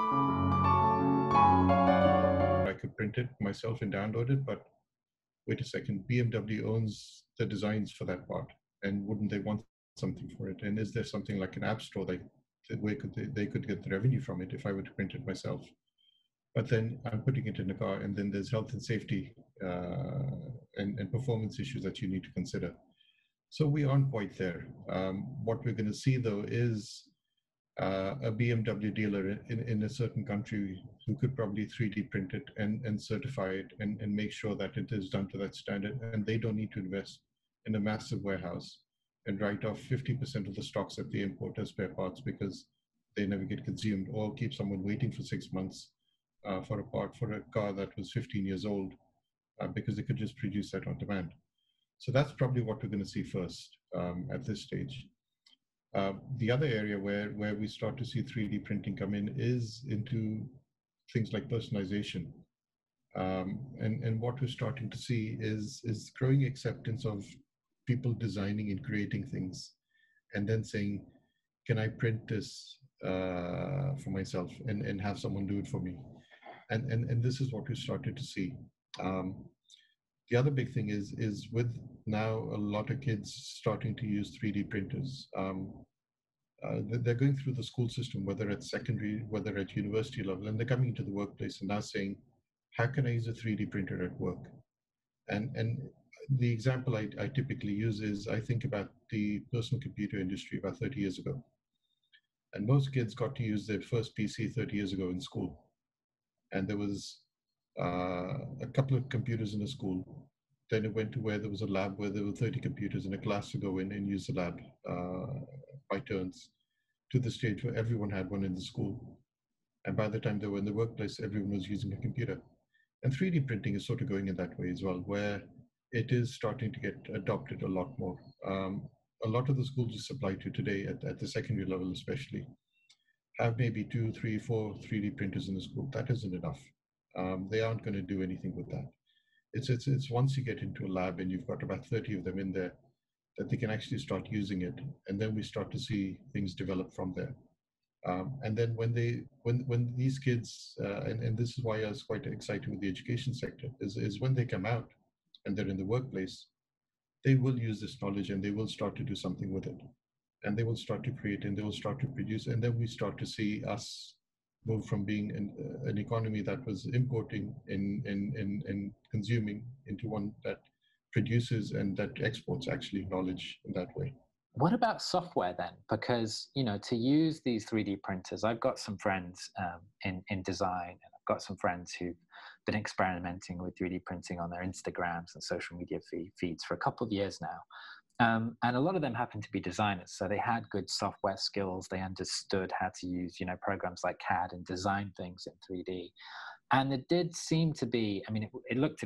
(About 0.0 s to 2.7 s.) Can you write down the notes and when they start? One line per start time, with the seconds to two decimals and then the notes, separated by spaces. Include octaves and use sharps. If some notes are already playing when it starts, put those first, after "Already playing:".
Already playing: A3 B5 D6
0.11 C#3
0.28 F#2
0.46 C#3
0.52 D6
0.64 F#3 A5 C#6
0.81 A3
0.99 C#3
1.17 F#3
1.31 C#6
1.34 F#2 G#5 B5
1.52 F#2
1.69 F#2 C#5 F5
1.87 F#2 D5 F#5
2.01 D5
2.04 D3 C#5
2.23 F#2 D5
2.40 F#3 C#5 F5